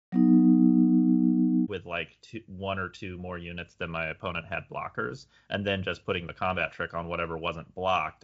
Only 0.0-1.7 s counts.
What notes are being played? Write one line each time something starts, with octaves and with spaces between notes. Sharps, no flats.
F#3 B3 D#4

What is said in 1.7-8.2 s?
with like two, one or two more units than my opponent had blockers, and then just putting the combat trick on whatever wasn't blocked.